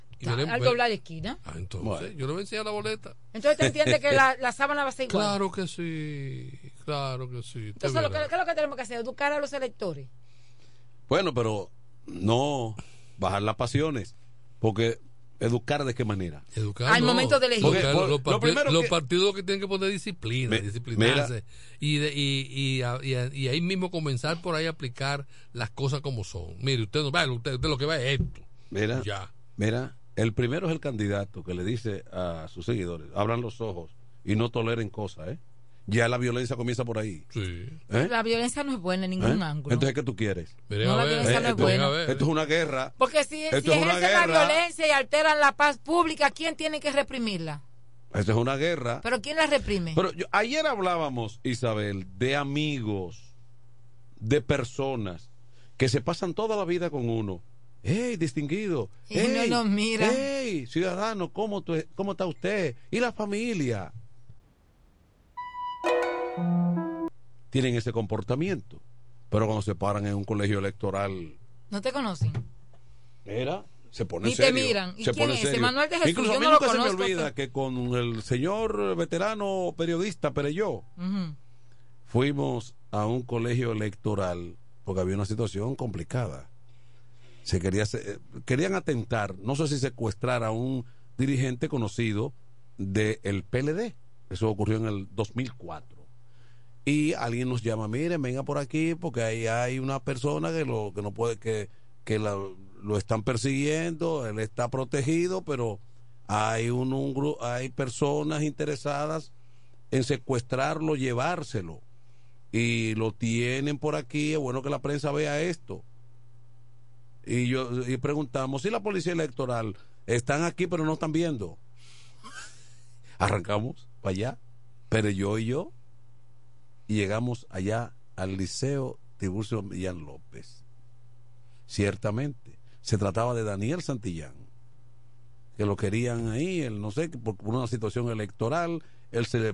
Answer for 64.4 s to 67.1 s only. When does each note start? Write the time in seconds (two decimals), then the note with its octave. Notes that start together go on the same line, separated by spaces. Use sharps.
65.37 B5
65.84 F4 B4 D#5 F#5
66.02 F#5
66.37 F3
66.76 E4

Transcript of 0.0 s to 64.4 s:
Y veremos- al doblar la esquina Ah, entonces yo le voy a enseñar la boleta. Entonces te entiendes que la, la sábana va a ser igual claro que sí claro que sí entonces lo que. ¿qué es lo que tenemos que hacer? educar a los electores. Bueno, pero no bajar las pasiones. Porque educar de qué manera. Educar, Al no. momento de elegir. Porque Porque, los, lo partidos- primero los que- partidos que tienen que poner disciplina, Me- disciplinarse. Y, de- y, y, a- y a- y ahí mismo comenzar por ahí a aplicar las cosas como son. Mire, usted no va, usted, usted lo que va es esto. Mira, Ya. mira, el primero es el candidato que le dice a sus seguidores, abran los ojos y no toleren cosas, ¿eh? Ya la violencia comienza por ahí. Sí. ¿Eh? la violencia no es buena en ningún ¿Eh? ángulo Entonces, ¿qué tú quieres? Miren No, la violencia no es esto, buena. esto es una guerra. porque si, Esto si es una ejercen la violencia y alteran la paz pública ¿quién tiene que reprimirla? Esto es una guerra. pero ¿quién la reprime? Pero yo- ayer hablábamos, Isabel, de amigos, de personas que se pasan toda la vida con uno. ¡Hey, distinguido! Y ¡Hey! no nos mira. ¡Hey, ciudadano! ¿cómo, tú- ¿Cómo está usted? ¿Y la familia?